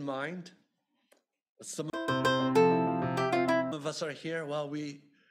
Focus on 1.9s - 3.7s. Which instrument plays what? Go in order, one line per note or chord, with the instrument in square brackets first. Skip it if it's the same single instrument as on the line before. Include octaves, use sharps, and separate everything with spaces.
[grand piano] E4 [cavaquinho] C5
[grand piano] C3 [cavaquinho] C5
[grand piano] C3 [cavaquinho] C5
[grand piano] C4
[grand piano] F3 [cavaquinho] A4
[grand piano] E4
F3
C3
[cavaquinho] G4 [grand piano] E5
[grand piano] C4 [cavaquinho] F4
[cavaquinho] E4 [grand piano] E5